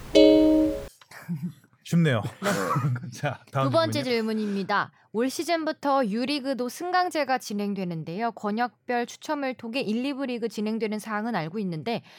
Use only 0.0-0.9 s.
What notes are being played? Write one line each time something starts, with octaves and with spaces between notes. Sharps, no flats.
D#4 G#4 C#5 D#5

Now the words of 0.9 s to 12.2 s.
쉽네요. 네. 자, 다음 두 번째 질문이요. 질문입니다. 올 시즌부터 유리그도 승강제가 진행되는데요. 권역별 추첨을 통해 1, 2부 리그 진행되는 사항은 알고 있는데